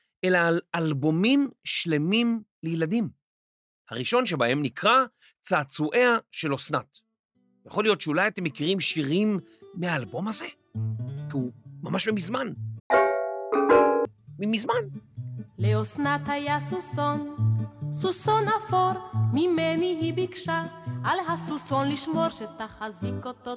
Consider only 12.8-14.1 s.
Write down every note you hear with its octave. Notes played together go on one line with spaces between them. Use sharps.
G4 B4 C#5 E5 F5 G#5
C#4 G#4 A4
D4 F#4 A#4 B4 D5 G#5